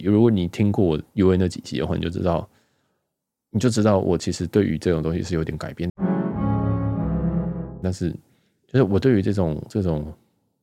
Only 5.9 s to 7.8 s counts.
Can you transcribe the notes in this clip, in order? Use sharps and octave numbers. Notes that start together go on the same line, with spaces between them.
C#3 E3 F#3 G3 A3
G#1 D2 A2 F3 G#3 C#4
C2 E3 F3 G#3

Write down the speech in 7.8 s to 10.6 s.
但是，就是我对于这种这种